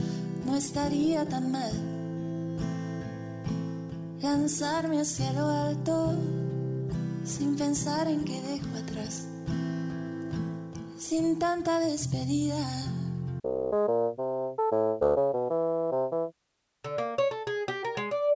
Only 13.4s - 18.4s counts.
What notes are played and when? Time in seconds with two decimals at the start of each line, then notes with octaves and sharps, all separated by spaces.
13.44 C2
13.72 G#3
13.88 A#2
14.18 C3
14.58 A4
14.72 A2
15.01 D2
15.17 C#3
15.33 B2
15.50 E3
15.92 C3
16.12 E3
16.84 D3
16.98 A#3
17.18 C#5
17.31 A4
17.47 G#4
17.68 G4
17.85 A#4
17.97 G#3
18.11 D5